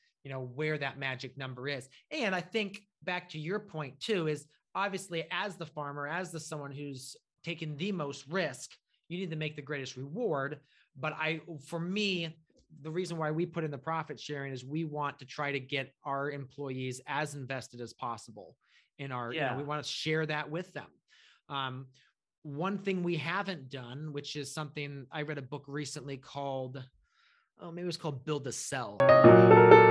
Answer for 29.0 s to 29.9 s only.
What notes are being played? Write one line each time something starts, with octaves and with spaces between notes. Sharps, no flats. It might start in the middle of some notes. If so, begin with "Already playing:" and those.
Already playing: C3 C#5
D#5
A#2 F#3 D#5
A4
A#4
A4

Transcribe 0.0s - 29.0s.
you know where that magic number is. And i think back to your point too is obviously as the farmer as the someone who's taken the most risk you need to make the greatest reward. But i for me the reason why we put in the profit sharing is we want to try to get our employees as invested as possible in our yeah. You know, we want to share that with them. Um, one thing we haven't done, which is something I read a book recently called, oh, maybe it was called Built to Sell.